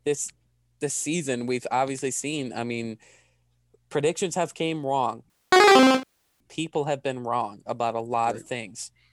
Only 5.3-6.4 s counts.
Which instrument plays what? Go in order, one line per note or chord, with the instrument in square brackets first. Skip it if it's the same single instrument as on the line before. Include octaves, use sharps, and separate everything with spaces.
[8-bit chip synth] F#4
G#4
G4
C4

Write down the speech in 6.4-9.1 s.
People have been wrong about a lot right. of things.